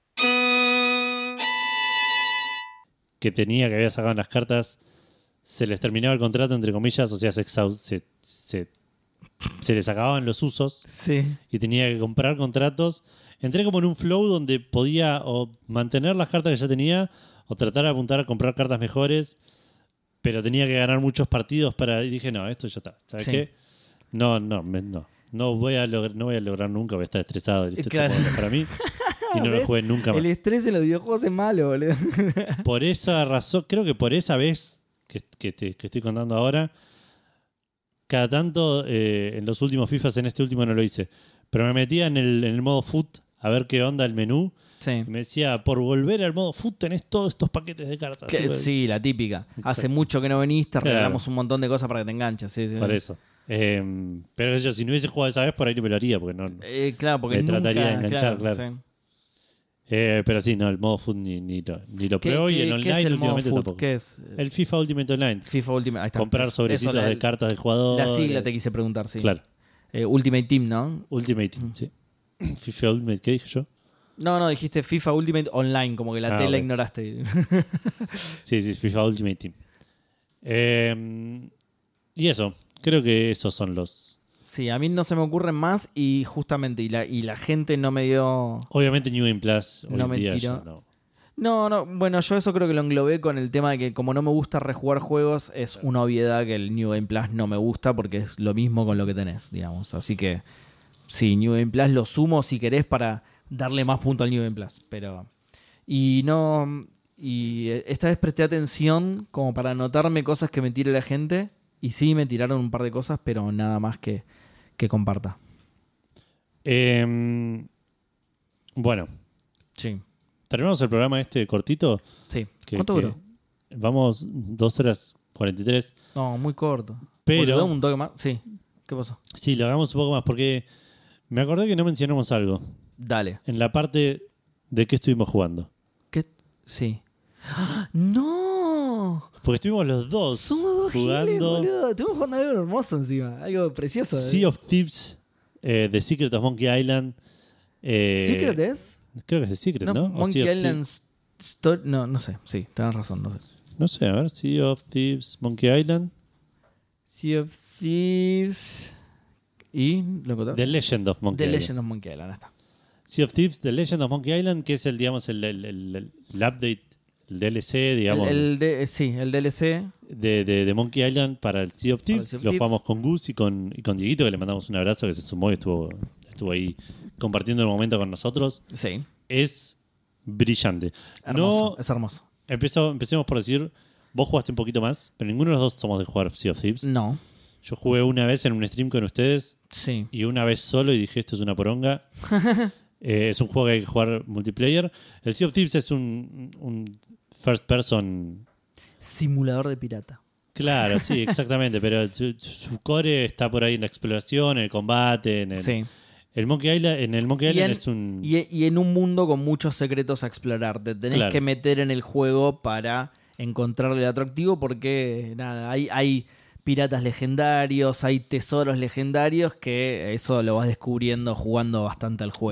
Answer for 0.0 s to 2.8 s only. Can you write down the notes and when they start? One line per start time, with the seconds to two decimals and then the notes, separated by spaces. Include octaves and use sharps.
0.18 B3 D#6
1.38 A5 B5